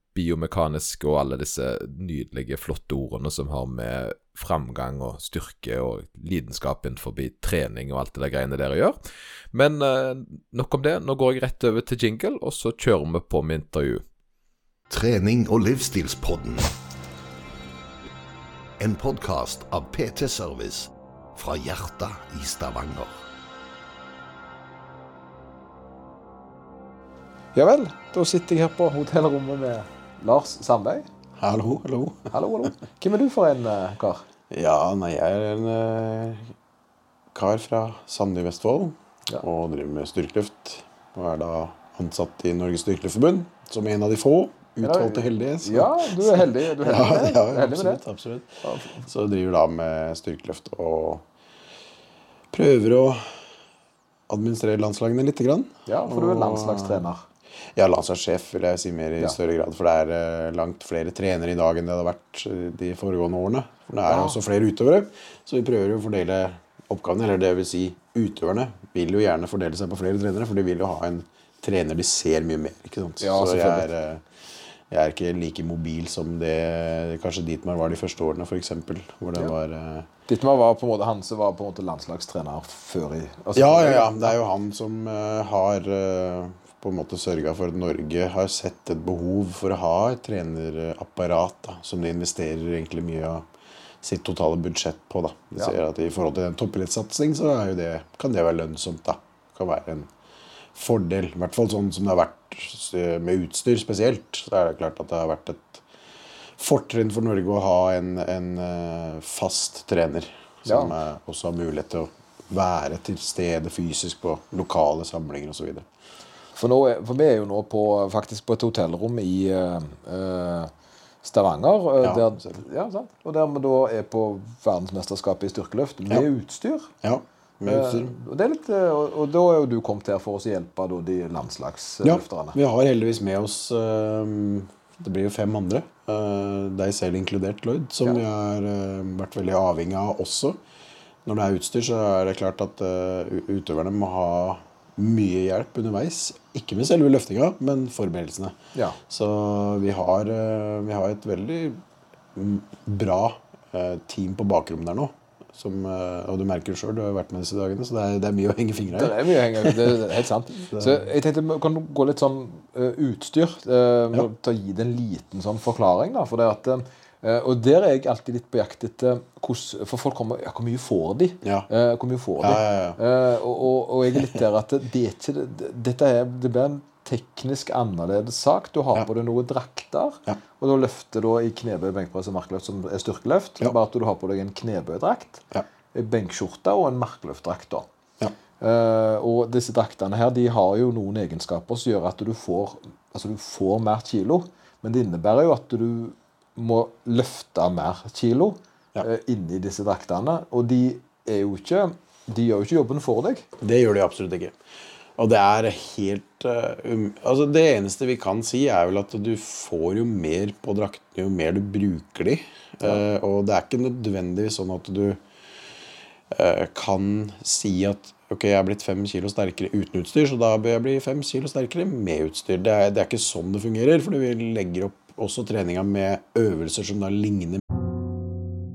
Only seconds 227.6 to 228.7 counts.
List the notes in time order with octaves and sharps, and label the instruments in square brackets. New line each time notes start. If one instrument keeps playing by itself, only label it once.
[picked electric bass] F#2 B2 F3 B3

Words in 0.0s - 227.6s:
biomekanisk og alle disse nydelige, flotte ordene som har med framgang og styrke og lidenskap innenfor trening og alt det der greiene dere gjør. Men eh, nok om det. Nå går jeg rett over til jingle, og så kjører vi på med intervju. Trening og livsstilspodden. En podkast av PT Service fra hjertet i Stavanger. Ja vel, da sitter jeg her på hotellrommet med Lars Sandøy. Hallo, hallo. Hallo, hallo. Hvem er du for en uh, kar? Ja, nei, jeg er en uh, kar fra Sandøy, Vestfold ja. og driver med styrkeløft. Og er da ansatt i Norges Styrkeløftforbund som en av de få utvalgte heldige. Så. Ja, du er heldig, du er heldig, ja, ja, heldig absolutt, absolutt. Så driver da med styrkeløft og prøver å administrere landslagene litt. Ja, for du er landslagstrener. Ja, landslagssjef vil jeg si mer i ja. større grad. For det er uh, langt flere trenere i dag enn det har vært uh, de foregående årene. For det er ja. også flere utøvere. Så vi prøver jo å fordele oppgavene. Eller det vil si, utøverne vil jo gjerne fordele seg på flere trenere, for de vil jo ha en trener de ser mye mer. ikke sant? Ja, så jeg er, uh, jeg er, ikke like mobil som det kanskje Dietmar var de første årene, f.eks. Hvor det ja. var Dietmar var på en måte han som var på en måte landslagstrener før i altså, Ja, ja, ja. Det er jo han som har på en måte sørga for at Norge har sett et behov for å ha et trenerapparat da, som de investerer egentlig mye av sitt totale budsjett på. da. De ja. ser at I forhold til en toppidrettssatsing så det, kan det være lønnsomt. da. Det kan være en fordel. I hvert fall sånn som det har vært med utstyr spesielt. Så er det klart at det har vært et fortrinn for Norge å ha en, en eh, fast trener. Som ja. også har mulighet til å være til stede fysisk på lokale samlinger osv. For, nå, for, vi er jo nå på, faktisk på et hotellrom i uh, Stavanger. Ja, der, ja, og der vi da er på verdensmesterskapet i styrkeløft med ja. utstyr. Ja, med utstyr. Eh, litt, og, og, da er jo du kommet her for å hjelpe da, de landslagsløfterne. Ja, vi har heldigvis med oss uh, Det blir jo fem andre, deg selv inkludert, Lloyd, som vi har vært veldig avhengig av også. Når det er utstyr, så er det klart at utøverne må ha mye hjelp underveis. Ikke med selve løftinga, men forberedelsene. Ja. Så vi har, eh, vi har, et veldig bra eh, team på bakrommet der nå. Som, eh, og du merker det sjøl, du har vært med disse dagene, så det er, det er mye å henge fingra i. Det er mye å henge, det er helt sant. så jeg tenkte, Kan du gå litt sånn utstyr? Uh, ja. gi det en liten sånn forklaring. da, for det at og der er jeg alltid litt på jakt etter hvordan, For folk kommer ja, Hvor mye får de? Ja. Uh, hvor mye får de? Ja, uh, og, og, og, jeg er litt der at det, er ikke, det, dette er, det blir en teknisk annerledes sak. Du har på deg noen drakter, og da løfter du i knebøy, benkpress og markløft, som er styrkeløft. Bare at du har på deg en knebøydrakt, en benkskjorte og en markløftdrakt. og disse draktene her de har jo noen egenskaper som gjør at du får, altså du får mer kilo. Men det innebærer jo at du må løfte mer kilo ja. uh, inni disse draktene. Og de er jo ikke De gjør jo ikke jobben for deg. Det gjør de absolutt ikke. Og det er helt uh, um, Altså Det eneste vi kan si, er vel at du får jo mer på draktene jo mer du bruker de. Ja. Uh, og det er ikke nødvendigvis sånn at du uh, kan si at ok, jeg er blitt fem kilo sterkere uten utstyr, så da bør jeg bli fem kilo sterkere med utstyr. Det er, det er ikke sånn det fungerer, for vi legger opp også treninga med øvelser som da ligner